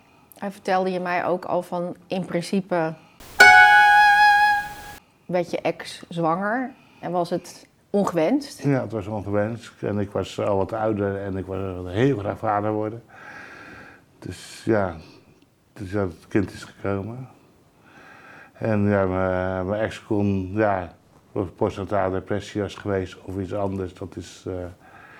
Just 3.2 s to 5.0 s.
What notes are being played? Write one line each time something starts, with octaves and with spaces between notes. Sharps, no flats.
F#5 G#5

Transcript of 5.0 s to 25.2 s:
werd je ex zwanger en was het ongewenst. Ja, het was ongewenst. En ik was al wat ouder en ik wilde heel graag vader worden. Dus ja, dus ja, het kind is gekomen. En ja, mijn, mijn ex kon, ja, of postnatale depressie was geweest of iets anders, dat is eh,